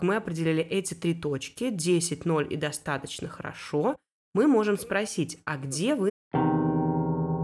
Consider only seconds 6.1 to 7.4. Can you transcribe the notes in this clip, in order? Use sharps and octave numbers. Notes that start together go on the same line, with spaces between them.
E2 C3 D#3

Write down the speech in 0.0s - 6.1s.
мы определили эти три точки, 10, 0 и достаточно хорошо, мы можем спросить, а где вы